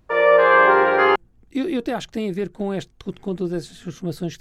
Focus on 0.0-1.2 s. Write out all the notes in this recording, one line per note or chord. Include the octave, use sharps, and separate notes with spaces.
F3 A#4 D5
G#4 C5
G2
G4 A#4
A#4
F4 G#4